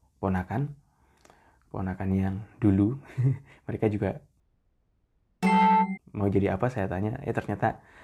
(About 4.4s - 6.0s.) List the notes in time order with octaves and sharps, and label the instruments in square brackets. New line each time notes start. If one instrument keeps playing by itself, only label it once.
[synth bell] F#3 G3 C7 [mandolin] A4 C#6